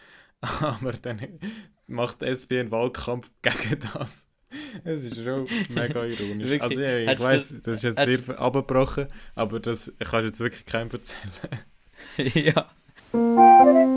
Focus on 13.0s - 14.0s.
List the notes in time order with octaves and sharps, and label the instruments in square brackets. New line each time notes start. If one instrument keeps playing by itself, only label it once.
[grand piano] A#3
[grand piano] F4 [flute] G5
[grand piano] C4
[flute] D5
E5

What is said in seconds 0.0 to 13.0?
Aber dann macht die SP einen Wahlkampf gegen das. Es ist schon mega ironisch. Wirklich? Also ja, ich weiß, das ist jetzt sehr abgebrochen, aber das kannst du jetzt wirklich keinem erzählen. ja.